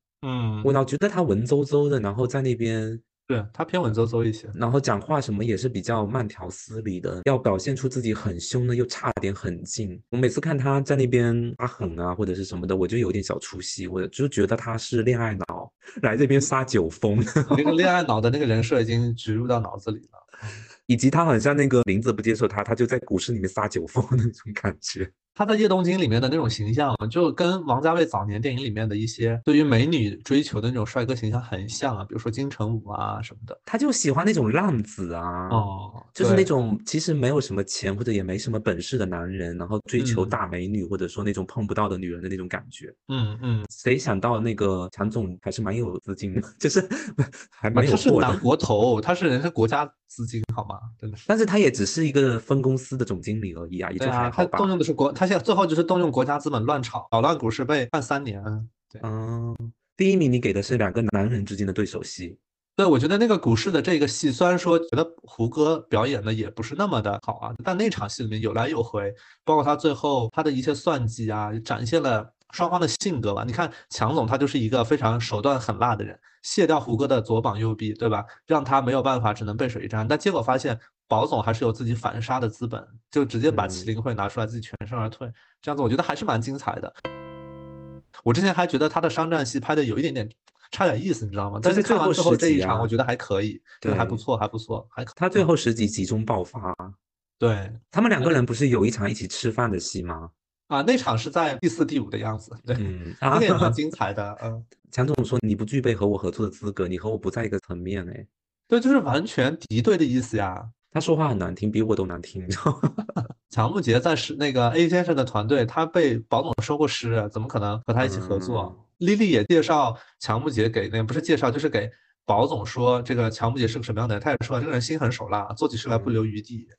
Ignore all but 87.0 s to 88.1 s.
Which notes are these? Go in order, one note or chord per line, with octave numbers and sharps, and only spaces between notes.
C#2 E4 C5